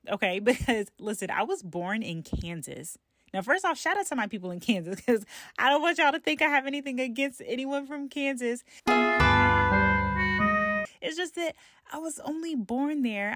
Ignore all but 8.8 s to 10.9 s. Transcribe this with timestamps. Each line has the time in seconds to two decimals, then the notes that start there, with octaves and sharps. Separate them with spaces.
8.87 B3 F4 G#4 E5
9.20 D2 G2 B4 A5 D6
9.71 G3 C5
10.17 F#4
10.40 G#3 D#5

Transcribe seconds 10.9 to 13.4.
It's just that I was only born there.